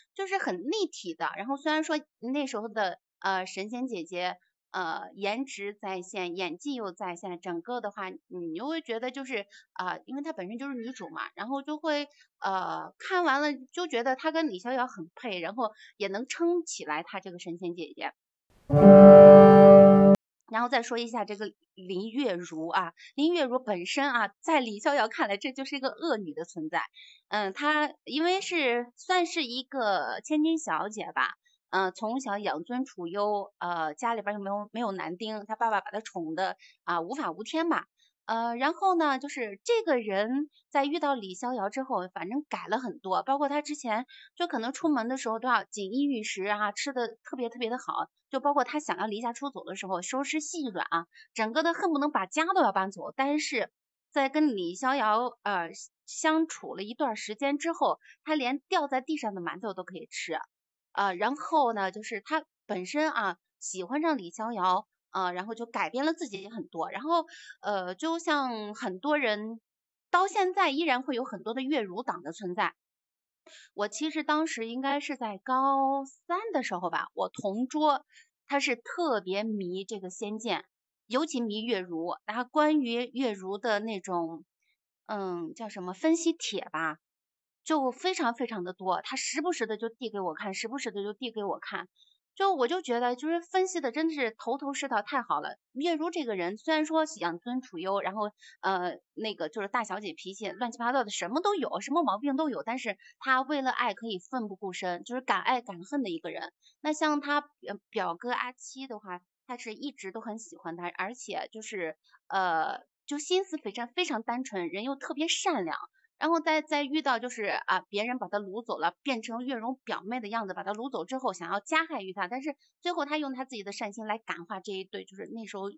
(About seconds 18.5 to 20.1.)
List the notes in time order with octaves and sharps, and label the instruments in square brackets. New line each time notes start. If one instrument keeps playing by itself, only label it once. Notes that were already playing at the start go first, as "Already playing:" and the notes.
[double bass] D3 G3